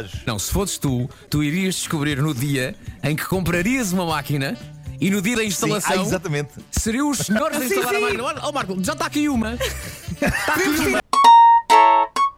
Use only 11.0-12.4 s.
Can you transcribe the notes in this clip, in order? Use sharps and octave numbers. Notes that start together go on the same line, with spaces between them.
C#6
A#5
E4 A4 C#5 A#5
C#6